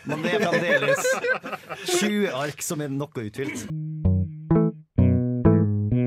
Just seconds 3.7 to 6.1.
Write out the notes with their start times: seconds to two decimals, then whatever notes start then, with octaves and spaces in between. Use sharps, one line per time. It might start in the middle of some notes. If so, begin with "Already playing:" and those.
Already playing: D#3
4.05 F#2
4.51 E3 A3
4.98 F#2 B2
5.45 G#2 E3 A3
5.92 B2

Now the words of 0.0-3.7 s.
Men det er fremdeles 20 ark som er noe utfylt.